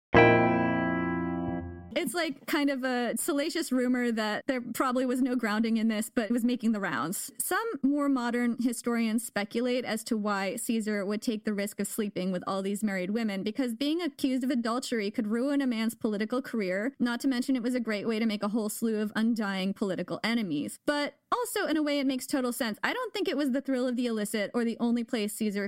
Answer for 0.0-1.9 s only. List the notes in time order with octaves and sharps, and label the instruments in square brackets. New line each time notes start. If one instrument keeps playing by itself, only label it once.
[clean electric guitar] F2 E4 G5 [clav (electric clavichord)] A#2 A#3 D#4